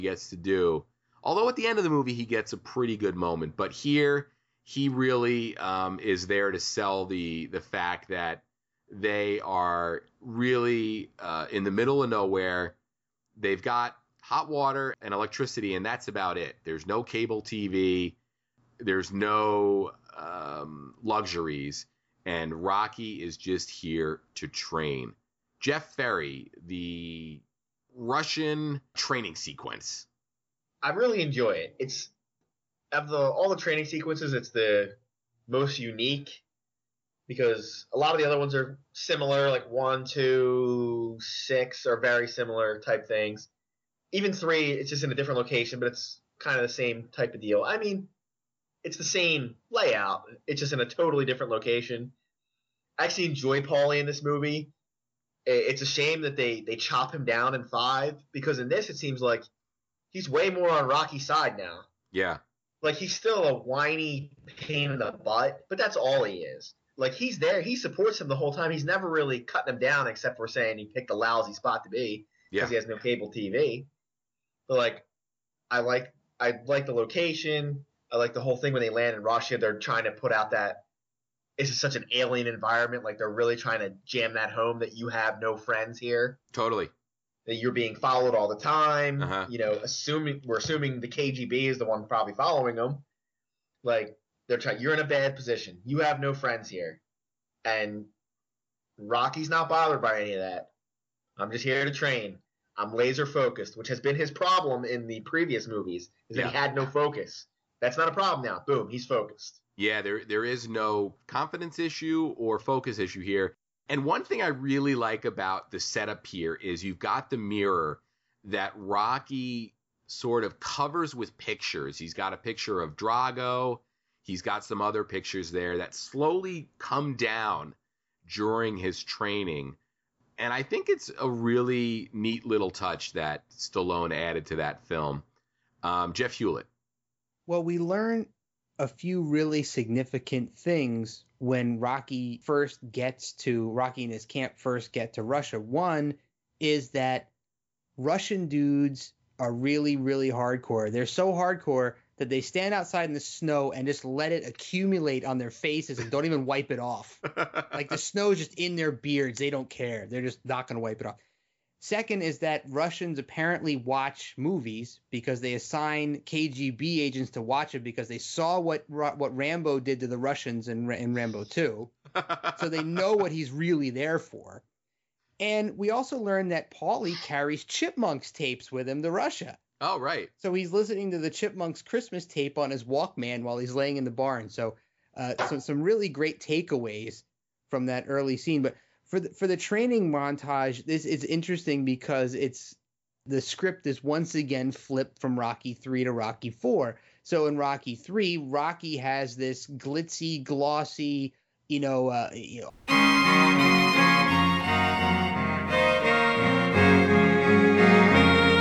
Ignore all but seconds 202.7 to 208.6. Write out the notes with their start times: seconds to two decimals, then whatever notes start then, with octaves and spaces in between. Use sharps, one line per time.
202.88 D#3 G#3 C#4 C6 D#6
203.23 D#3 F#3 C#4
203.58 C#3 F#3 A#3 C6 D#6
203.93 C#3 F3 A#3 C#4
204.28 F2 C#3 F3 A#5 C#6
204.63 F#2 D#3 A#3 D#4 F#5 A#5
204.98 F2 D#3 F#3 A#3
205.33 F2 C3 D#3 G#3
205.68 D#3 A#3 D#4 C5 D#5
206.02 D#3 A#3 D#4 A#4 C#5
206.38 A#2 F3 C4
206.72 F#2 C#3 F#3 A#3 G#4 C5
207.06 C#3 F3 G#3 G#4
207.41 G#2 F#3 C#4
207.76 G#2 F#3 A#3 D#4
208.11 F2 C#3 G#3 A#4